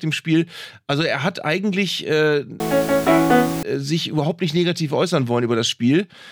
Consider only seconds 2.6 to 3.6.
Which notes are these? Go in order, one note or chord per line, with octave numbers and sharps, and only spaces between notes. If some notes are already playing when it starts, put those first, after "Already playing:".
Already playing: E3 A3 F#4
C#4
C#4
E3 C#4 E4 F#4
B3